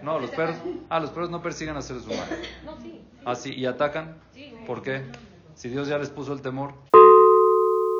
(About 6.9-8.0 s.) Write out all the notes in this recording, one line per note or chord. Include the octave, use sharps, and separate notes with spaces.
F#4 A4 C6 D#6